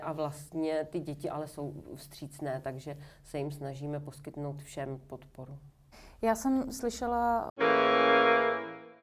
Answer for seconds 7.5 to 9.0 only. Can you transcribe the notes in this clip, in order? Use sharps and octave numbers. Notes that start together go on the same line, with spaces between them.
A2 E3 A#3 C#4 G#4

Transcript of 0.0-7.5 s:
a vlastně ty děti ale jsou vstřícné, takže se jim snažíme poskytnout všem podporu. Já jsem slyšela